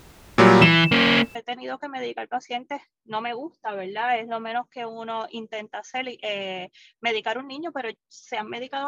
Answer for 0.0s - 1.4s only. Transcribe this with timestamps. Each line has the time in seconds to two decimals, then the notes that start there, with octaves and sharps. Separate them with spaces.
0.38 A#2 F#3 G3
0.62 E3 E7
0.92 A#3 C#4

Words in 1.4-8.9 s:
he tenido que medicar pacientes, no me gusta, ¿verdad? Es lo menos que uno intenta hacer, eh, medicar un niño, pero se han medicado